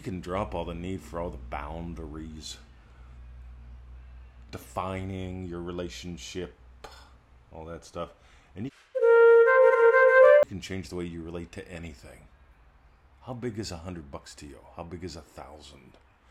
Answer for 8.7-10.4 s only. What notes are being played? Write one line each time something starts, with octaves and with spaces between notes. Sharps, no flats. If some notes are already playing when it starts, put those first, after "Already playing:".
C5
A#4
C5
A#4
C5
A#4
C5
C5
D5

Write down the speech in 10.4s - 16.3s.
can change the way you relate to anything. How big is a hundred bucks to you? How big is a thousand?